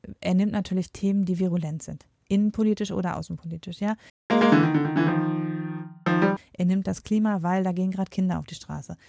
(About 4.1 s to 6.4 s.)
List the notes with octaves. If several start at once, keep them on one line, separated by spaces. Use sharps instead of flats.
G#3 A#3
G#3 A#3
D3 E3
D#3
D3
D#3
D3 E3
D#3 F3
D#3 F3
G3